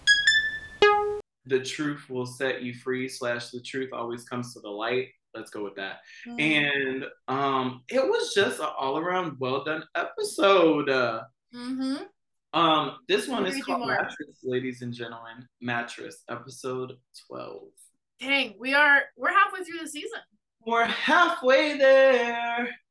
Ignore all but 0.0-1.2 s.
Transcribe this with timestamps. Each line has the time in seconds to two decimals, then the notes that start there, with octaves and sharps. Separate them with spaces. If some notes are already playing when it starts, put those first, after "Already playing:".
0.07 G#6
0.27 A6
0.82 G#4